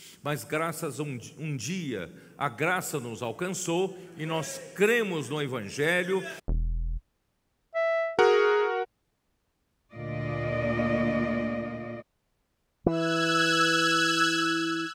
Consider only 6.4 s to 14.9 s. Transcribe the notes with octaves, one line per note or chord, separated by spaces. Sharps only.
E1
E5
F#4 G#4 A#4 F#5
D2 A#2 D3 F4 D5 D#5
E3 E6 F#6 G#6